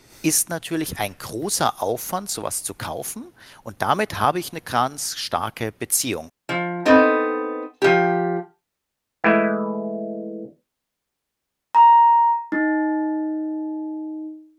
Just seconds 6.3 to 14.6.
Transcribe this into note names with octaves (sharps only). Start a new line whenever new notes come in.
F3
B3 C4 D#4 A4
F3 G4
E3 G#3 A3 E4
A#5
D#4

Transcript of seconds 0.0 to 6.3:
ist natürlich ein großer Aufwand, sowas zu kaufen. Und damit habe ich eine ganz starke Beziehung.